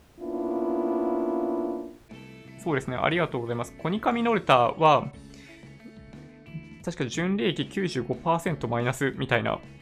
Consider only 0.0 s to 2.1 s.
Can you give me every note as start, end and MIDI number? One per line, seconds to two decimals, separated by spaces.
0.19 1.97 58
0.19 1.97 59
0.19 1.97 61
0.19 1.97 62
0.19 1.97 64
0.19 1.97 65